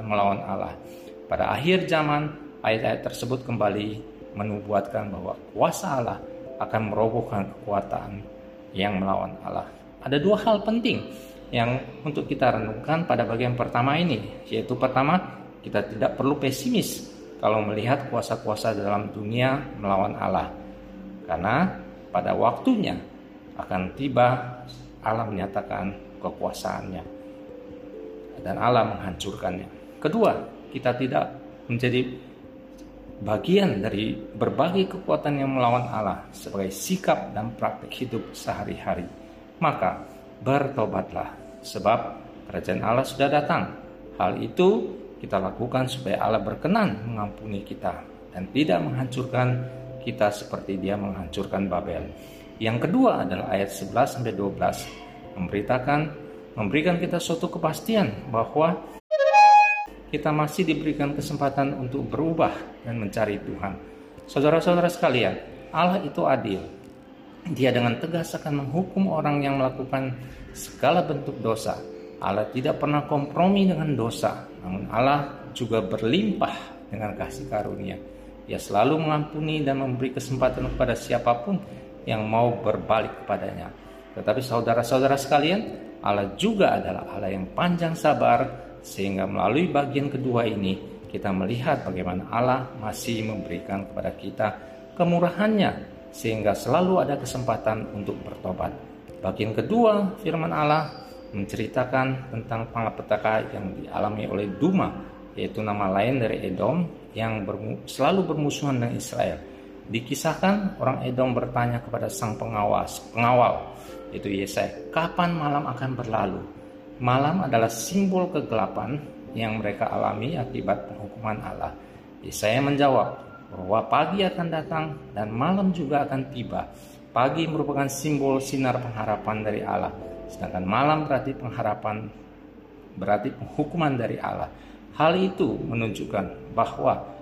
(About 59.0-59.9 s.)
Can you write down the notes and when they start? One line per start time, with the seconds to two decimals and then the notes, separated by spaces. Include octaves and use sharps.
59.11 D#5
59.18 C#5
59.25 D#5
59.32 G#5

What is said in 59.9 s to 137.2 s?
kita masih diberikan kesempatan untuk berubah dan mencari Tuhan. Saudara-saudara sekalian, Allah itu adil. Dia dengan tegas akan menghukum orang yang melakukan segala bentuk dosa Allah tidak pernah kompromi dengan dosa, namun Allah juga berlimpah dengan kasih karunia. Ia selalu mengampuni dan memberi kesempatan kepada siapa pun yang mau berbalik kepadanya. Tetapi saudara-saudara sekalian, Allah juga adalah Allah yang panjang sabar, sehingga melalui bagian kedua ini kita melihat bagaimana Allah masih memberikan kepada kita kemurahannya, sehingga selalu ada kesempatan untuk bertobat. Bagian kedua firman Allah menceritakan tentang malapetaka yang dialami oleh Duma, yaitu nama lain dari Edom yang bermu, selalu bermusuhan dengan Israel. Dikisahkan orang Edom bertanya kepada sang pengawas, pengawal, yaitu Yesaya, kapan malam akan berlalu? Malam adalah simbol kegelapan yang mereka alami akibat penghukuman Allah. Yesaya menjawab bahwa pagi akan datang dan malam juga akan tiba. Pagi merupakan simbol sinar pengharapan dari Allah Sedangkan malam berarti pengharapan, berarti penghukuman dari Allah. Hal itu menunjukkan bahwa